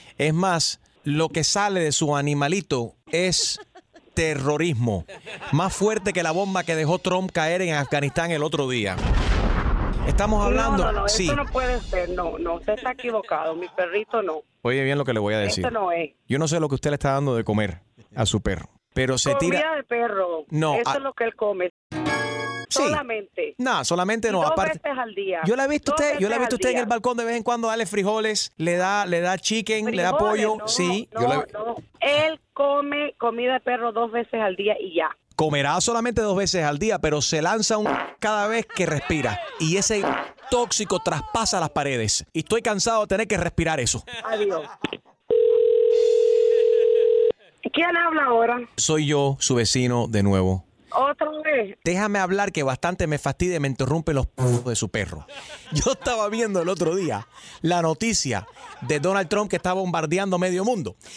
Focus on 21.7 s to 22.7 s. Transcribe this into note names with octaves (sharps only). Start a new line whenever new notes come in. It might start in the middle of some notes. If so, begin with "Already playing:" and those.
B2 F3 F#3 D#4
F#2 A#2 C#4 D4 A4 C#6 G#6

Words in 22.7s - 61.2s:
sí. Solamente. No, solamente no, dos aparte... veces al día. Yo la he visto Dos usted, yo la he visto usted en el balcón de vez en cuando darle frijoles, le da, le da chicken, le da pollo, no, sí. No, yo la- no. Él come comida de perro dos veces al día y ya. comerá solamente dos veces al día, pero se lanza un cada vez que respira. Y ese tóxico traspasa las paredes. Y estoy cansado de tener que respirar eso. Adiós. ¿Quién habla ahora? Soy yo, su vecino, de nuevo. Otra vez. Déjame hablar que bastante me fastidia y me interrumpe los p de su perro. Yo estaba viendo el otro día la noticia de Donald Trump que está bombardeando medio mundo.